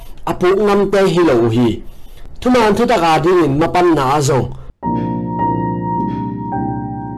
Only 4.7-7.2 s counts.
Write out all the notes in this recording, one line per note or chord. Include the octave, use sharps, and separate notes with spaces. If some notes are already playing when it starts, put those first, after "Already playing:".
C2 A#2 F3 A#3 D4 A#5
C2 A#2 F3 A#3 D4 A#5
C2 A#2 G3 D4
C2 A#2 G3 D4 G5